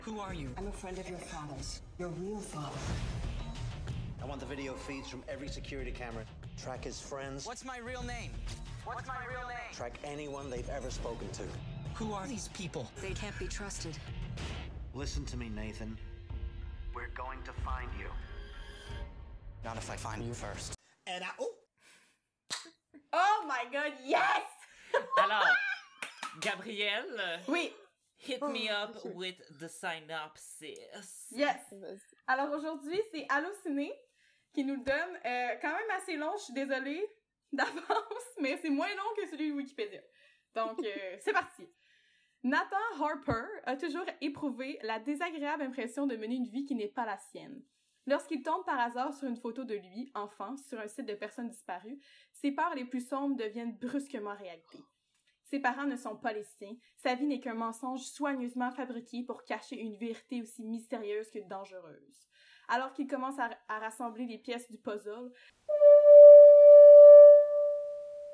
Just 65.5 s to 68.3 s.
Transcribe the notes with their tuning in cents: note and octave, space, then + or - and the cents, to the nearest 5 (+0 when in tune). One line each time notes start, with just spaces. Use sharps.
D5 -10